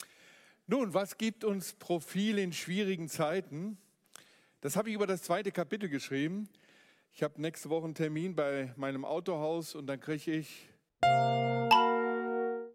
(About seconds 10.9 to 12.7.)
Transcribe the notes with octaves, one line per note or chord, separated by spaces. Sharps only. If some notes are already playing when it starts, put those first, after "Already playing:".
C3 A#3 F5
F#4 A#4 A5 B5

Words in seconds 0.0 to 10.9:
Nun, was gibt uns Profil in schwierigen Zeiten? Das habe ich über das zweite Kapitel geschrieben. Ich habe nächste Woche einen Termin bei meinem Autohaus und dann kriege ich